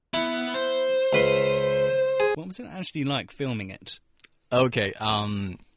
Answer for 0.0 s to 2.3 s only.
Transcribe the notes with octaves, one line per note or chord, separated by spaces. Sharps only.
B3 E4
C5
C#2 B4 C6
G#4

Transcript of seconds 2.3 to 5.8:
What was it actually like filming it? Okay, um,